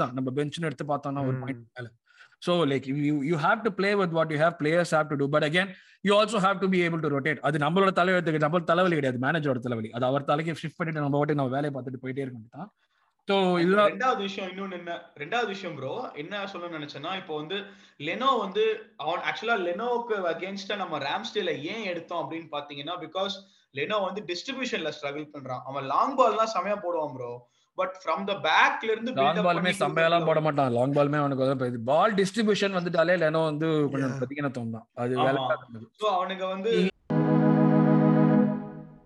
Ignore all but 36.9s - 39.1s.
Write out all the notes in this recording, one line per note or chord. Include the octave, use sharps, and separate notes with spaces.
D#3 G#3 B3